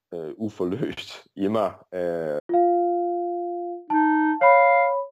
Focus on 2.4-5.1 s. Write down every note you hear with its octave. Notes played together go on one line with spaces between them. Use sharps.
F4 F5
D#4 A5
C#5 F5 B5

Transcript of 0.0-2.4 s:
uforløst i mig